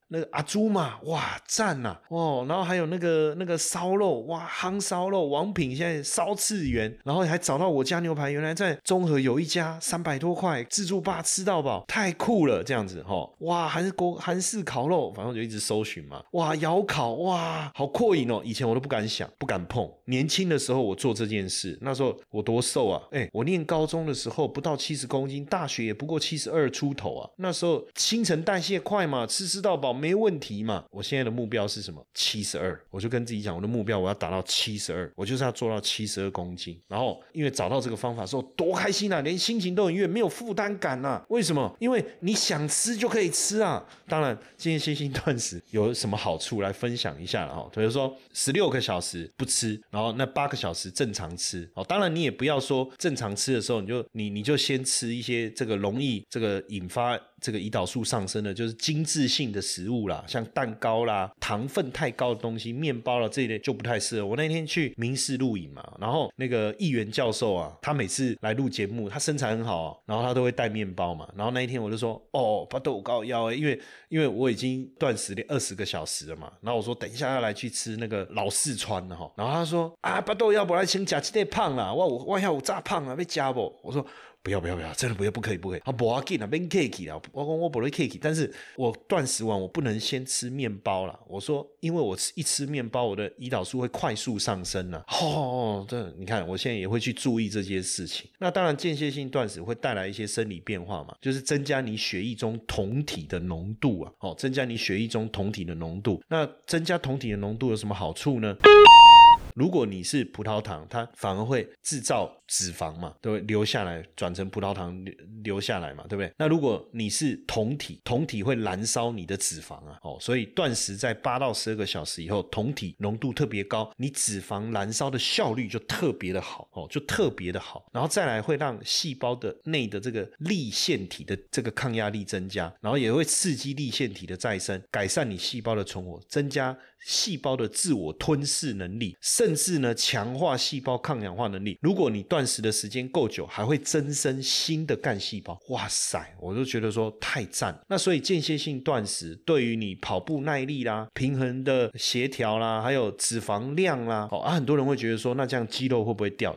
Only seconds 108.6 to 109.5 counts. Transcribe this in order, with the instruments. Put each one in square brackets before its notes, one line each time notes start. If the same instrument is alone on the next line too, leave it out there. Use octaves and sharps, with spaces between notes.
[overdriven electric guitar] G#4
A#5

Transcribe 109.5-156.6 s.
如果你是葡萄糖，它反而会制造脂肪嘛，都会留下来转成葡萄糖。留下来嘛，对不对？那如果你是酮体，酮体会燃烧你的脂肪啊，哦，所以断食在八到十二个小时以后，酮体浓度特别高，你脂肪燃烧的效率就特别的好哦，就特别的好。然后再来会让细胞的内的这个立腺体的这个抗压力增加，然后也会刺激立腺体的再生，改善你细胞的存活，增加细胞的自我吞噬能力，甚至呢强化细胞抗氧化能力。如果你断食的时间够久，还会增生新的钙干。细胞，哇塞，我就觉得说太赞。那所以间歇性断食对于你跑步耐力啦、平衡的协调啦，还有脂肪量啦，哦啊，很多人会觉得说，那这样肌肉会不会掉？